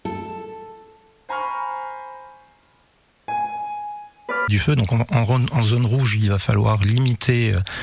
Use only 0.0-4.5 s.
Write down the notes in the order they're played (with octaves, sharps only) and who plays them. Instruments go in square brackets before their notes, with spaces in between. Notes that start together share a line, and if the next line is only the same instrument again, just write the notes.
[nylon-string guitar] A4
[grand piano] C5 G#5 A#5 B5 C#6 F6
[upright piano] G#5
[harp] B4 D5 F6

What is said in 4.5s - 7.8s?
du feu. Donc en zone rouge, il va falloir limiter euh,